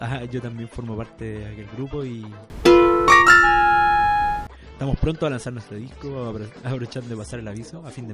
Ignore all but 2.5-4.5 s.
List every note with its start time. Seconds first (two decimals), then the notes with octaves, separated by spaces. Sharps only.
2.65 F4 A4 B4
3.08 A#5 C#6 D6 A#6
3.27 E6 F6 A6
3.44 G#5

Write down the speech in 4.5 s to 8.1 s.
estamos pronto a lanzar nuestro disco, apro- aprovechando de pasar el aviso a fin de